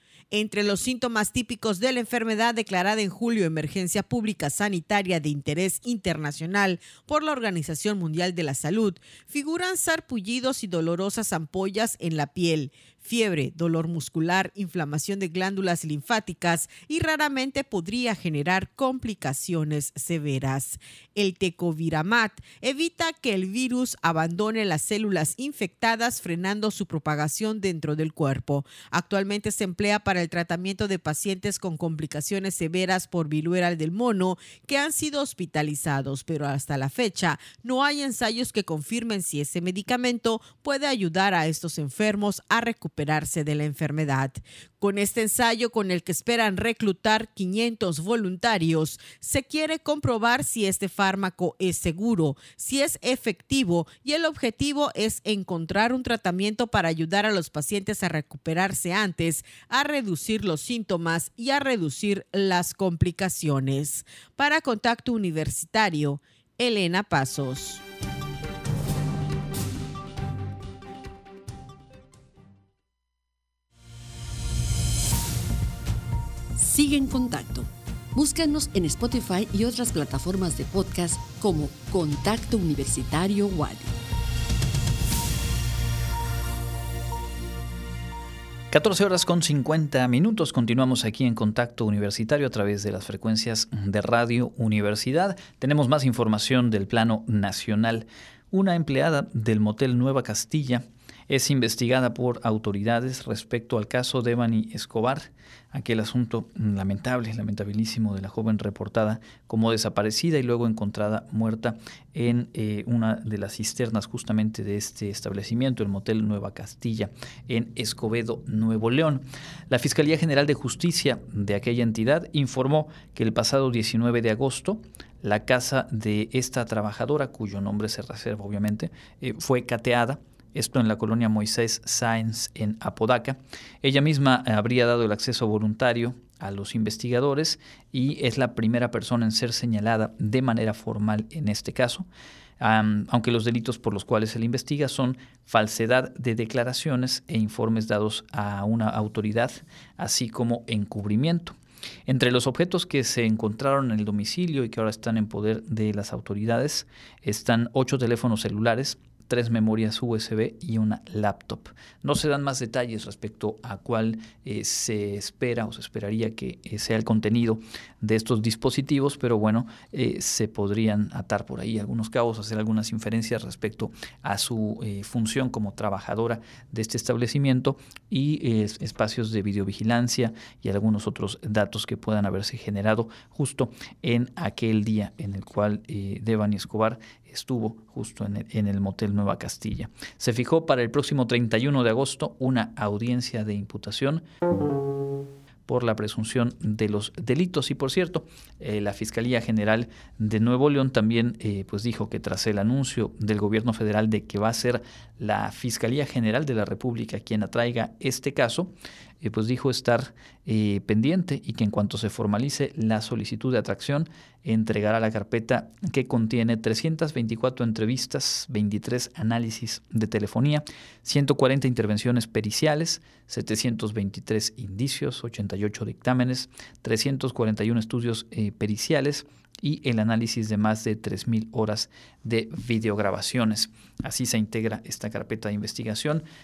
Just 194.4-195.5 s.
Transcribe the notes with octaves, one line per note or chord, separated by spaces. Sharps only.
F3
G2
D3
C#3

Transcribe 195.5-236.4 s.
por la presunción de los delitos. Y por cierto, eh, la Fiscalía General de Nuevo León también eh, pues dijo que tras el anuncio del gobierno federal de que va a ser la Fiscalía General de la República quien atraiga este caso, eh, pues dijo estar pendiente y que en cuanto se formalice la solicitud de atracción, entregará la carpeta que contiene 324 entrevistas, 23 análisis de telefonía, 140 intervenciones periciales, 723 indicios, 80 dictámenes, 341 estudios eh, periciales y el análisis de más de 3.000 horas de videograbaciones. Así se integra esta carpeta de investigación